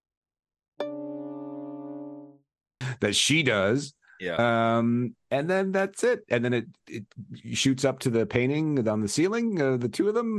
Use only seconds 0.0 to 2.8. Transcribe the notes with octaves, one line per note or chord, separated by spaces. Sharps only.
C#3 D4 D5